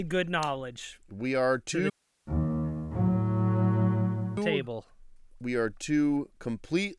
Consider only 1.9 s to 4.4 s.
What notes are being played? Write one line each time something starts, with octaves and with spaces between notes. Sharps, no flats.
D#2
A2 F#3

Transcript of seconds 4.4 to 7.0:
the table. we are two complete